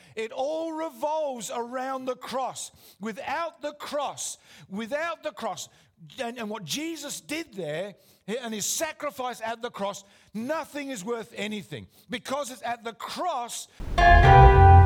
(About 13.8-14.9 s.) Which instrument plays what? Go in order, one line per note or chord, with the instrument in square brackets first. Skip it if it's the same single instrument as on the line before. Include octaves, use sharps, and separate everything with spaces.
[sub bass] F#1 [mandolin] F4 G#5
[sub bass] D#2
[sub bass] C3 [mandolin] G4 A#4 B4
[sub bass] A#1
F2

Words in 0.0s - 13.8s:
It all revolves around the cross. Without the cross, without the cross, and, and what Jesus did there and his sacrifice at the cross, nothing is worth anything because it's at the cross